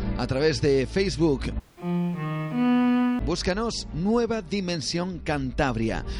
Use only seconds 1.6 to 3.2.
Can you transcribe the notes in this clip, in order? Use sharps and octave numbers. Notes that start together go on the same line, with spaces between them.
F3
D#3
B3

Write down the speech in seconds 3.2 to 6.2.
Búscanos Nueva Dimensión Cantabria.